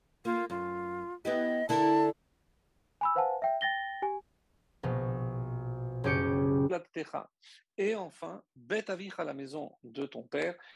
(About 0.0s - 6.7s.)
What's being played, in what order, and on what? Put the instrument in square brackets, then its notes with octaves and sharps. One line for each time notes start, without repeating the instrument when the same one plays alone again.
[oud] A#3 [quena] F4
[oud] F#2 [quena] F4
[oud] B3 E4 G4 [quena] D#5
[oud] D3 E4 A#4 [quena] A5
[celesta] G#5 B5 E6
B4 C5 F5 F#5 G#5 A5
E5 G5
G5 A6 A#6 G7
G4 G#5
[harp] A#1 B2
F#1 C#3 C#4 G4 G5 C#7